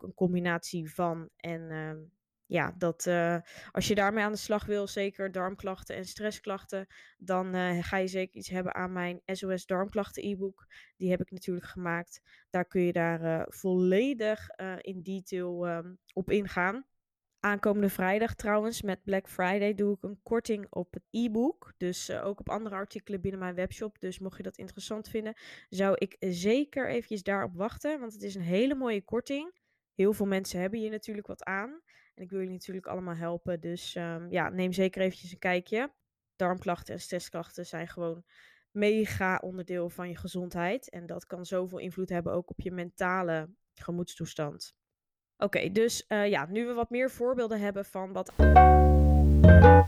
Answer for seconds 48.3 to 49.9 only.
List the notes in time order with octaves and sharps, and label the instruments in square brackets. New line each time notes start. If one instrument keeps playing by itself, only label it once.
[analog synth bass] D2 [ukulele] C5 D#5
[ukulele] F#4 C5 F#5
[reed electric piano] F2 [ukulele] C5 D#5
[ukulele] D4 B4 G#5